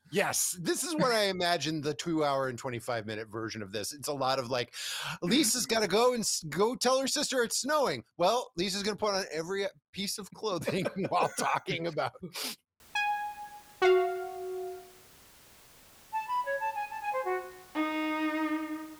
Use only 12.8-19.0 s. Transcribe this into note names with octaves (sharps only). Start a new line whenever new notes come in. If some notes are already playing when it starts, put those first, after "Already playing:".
G#5
F#4 F5
A5
B5
C#5
A5
G#5
A5
G#5
C5
F#4
D#4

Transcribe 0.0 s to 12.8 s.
Yes, this is what I imagine the two hour and 25 minute version of this. It's a lot of like, Lisa's got to go and go tell her sister it's snowing. Well, Lisa's going to put on every piece of clothing while talking about.